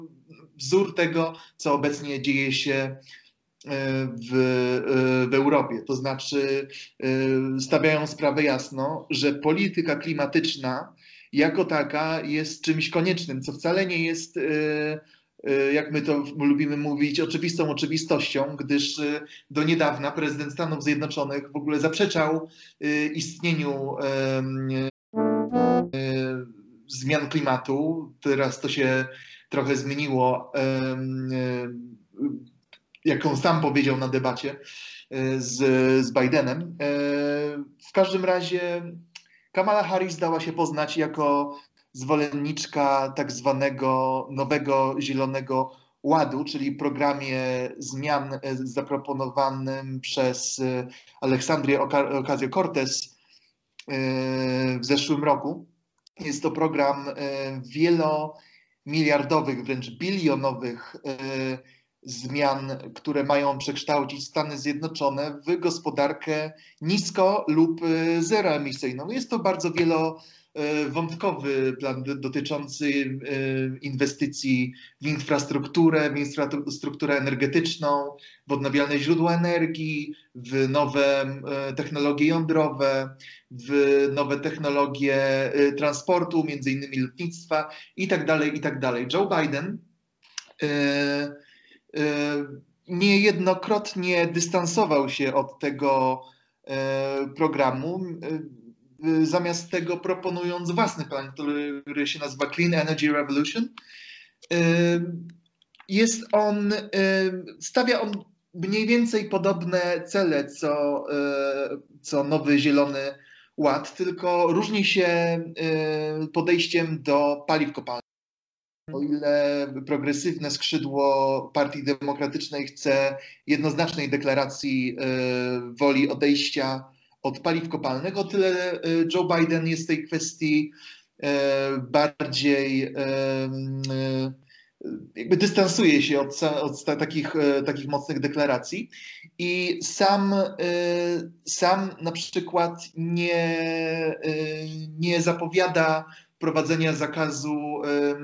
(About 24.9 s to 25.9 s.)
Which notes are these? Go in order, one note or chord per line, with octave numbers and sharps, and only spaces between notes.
A#2 A3 D4
A#1 B3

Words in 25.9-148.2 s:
zmian klimatu. Teraz to się trochę zmieniło, jak on sam powiedział na debacie z, z Bidenem. W każdym razie Kamala Harris dała się poznać jako zwolenniczka tak zwanego nowego zielonego Ładu, czyli programie zmian e, zaproponowanym przez e, Aleksandrię Ocasio-Cortez e, w zeszłym roku. Jest to program wielomiliardowych, wręcz bilionowych zmian, które mają przekształcić Stany Zjednoczone w gospodarkę nisko lub zeroemisyjną. Jest to bardzo wielo wątkowy plan dotyczący e, inwestycji w infrastrukturę, w infrastrukturę energetyczną, w odnawialne źródła energii, w nowe e, technologie jądrowe, w nowe technologie transportu, między innymi lotnictwa i tak dalej, i tak. Joe Biden niejednokrotnie dystansował się od tego programu zamiast tego proponując własny plan, który się nazywa Clean Energy Revolution. Y, jest on, stawia on mniej więcej podobne cele, co, co Nowy Zielony Ład, tylko różni się podejściem do paliw kopalnych. O ile progresywne skrzydło Partii Demokratycznej chce jednoznacznej deklaracji woli odejścia od paliw kopalnych, o tyle Joe Biden jest w tej kwestii bardziej jakby dystansuje się od, od takich, e, takich mocnych deklaracji. I sam, e, sam na przykład nie, e, nie zapowiada prowadzenia zakazu